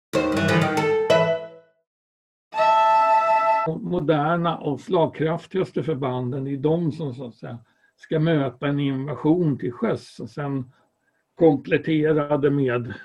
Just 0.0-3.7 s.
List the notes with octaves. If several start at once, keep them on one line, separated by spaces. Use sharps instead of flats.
D#2 C5
G2 E3
D3 E3 F3
D#3
A4
E3 B4 E5
E5 A5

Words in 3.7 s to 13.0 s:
moderna och slagkraftigaste förbanden. Det är de som så att säga, ska möta en invasion till sjöss. Och sen kompletterade med